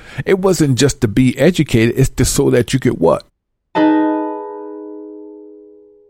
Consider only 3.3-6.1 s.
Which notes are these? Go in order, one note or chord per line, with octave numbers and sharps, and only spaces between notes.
D#4 G#4 B4 D#5 A5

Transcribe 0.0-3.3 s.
It wasn't just to be educated, it's just so that you could what?